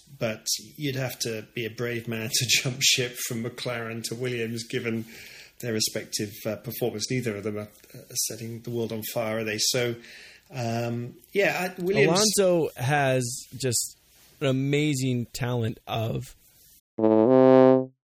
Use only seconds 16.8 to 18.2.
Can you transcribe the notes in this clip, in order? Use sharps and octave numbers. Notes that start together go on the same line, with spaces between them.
A2
C3